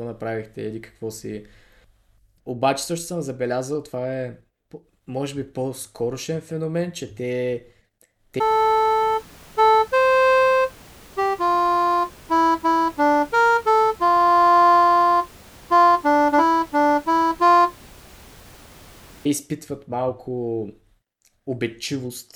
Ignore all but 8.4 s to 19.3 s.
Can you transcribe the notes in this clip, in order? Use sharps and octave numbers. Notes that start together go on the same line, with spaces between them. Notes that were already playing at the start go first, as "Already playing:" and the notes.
Already playing: A4
A4
C5
G4
F4
E4
E4
D4
A#4
A4
F4
F4
D4
D4
E4
D4
E4
F4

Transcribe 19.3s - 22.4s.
изпитват малко обетчивост